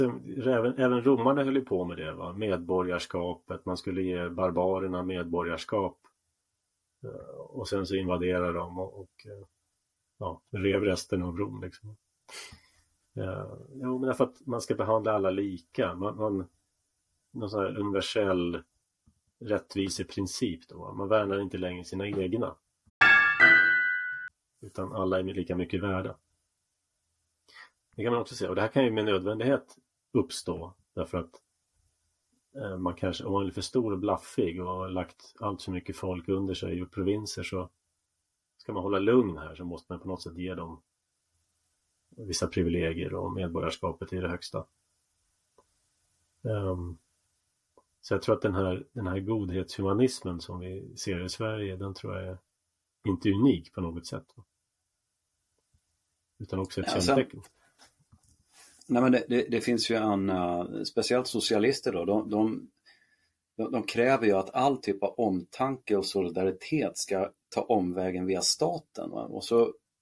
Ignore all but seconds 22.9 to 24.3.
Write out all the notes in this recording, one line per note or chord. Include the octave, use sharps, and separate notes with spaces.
D6 F6 G#6 A6 C#7 E7
F#6 G6 B6